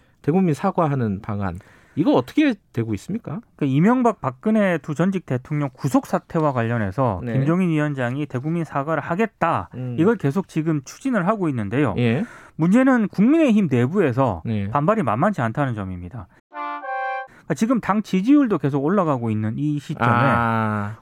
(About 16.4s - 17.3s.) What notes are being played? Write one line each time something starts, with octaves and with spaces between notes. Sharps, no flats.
D4 F4
C5 C#5 G5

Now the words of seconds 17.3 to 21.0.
그러니까 지금 당 지지율도 계속 올라가고 있는 이 시점에 아.